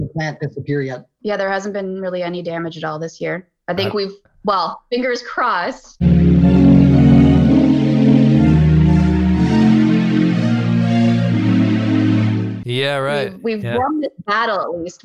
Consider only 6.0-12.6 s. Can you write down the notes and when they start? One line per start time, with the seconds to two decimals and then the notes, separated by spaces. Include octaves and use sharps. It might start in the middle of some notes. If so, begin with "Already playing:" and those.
Already playing: D#2 C#3 F3
6.38 D#2 C#3 F#3 A#3 C#4 F5 A5
6.87 D#5 F#5
7.36 C#3 A3 C4 D#4
8.33 D#2 D#3 F#3 F5 A5
8.83 F5 A5
9.31 C3 F3 A3 D#4 F#5 A#5
10.28 A#2 F3 A#3 D#5 F#5
10.77 C#5 F5
11.27 A2 F#3 A3 C4 D#4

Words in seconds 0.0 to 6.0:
the plant disappear yet. Yeah, there hasn't been really any damage at all this year. I think Uh, we've well, fingers crossed.